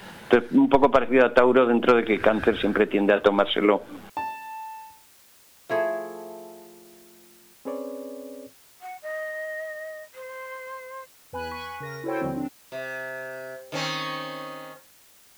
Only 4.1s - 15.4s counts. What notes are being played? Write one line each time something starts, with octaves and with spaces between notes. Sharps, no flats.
A5
F3 A3 E4 G#4
C4 C#4 G#4 B4 C#5 D5
F#5
D#5
C5
E2 B4 G#5 B5 F#6
G#5 C#6 F#6 B6 D#7
C#3 A#4 A#6
E4 F#4 A4 C5 C#5 G5
D#2 D3 F3 G3 C4
C4 D4
C3
D#3 C4 C#4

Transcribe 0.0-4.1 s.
Entonces, un poco parecido a Tauro dentro de que cáncer siempre tiende a tomárselo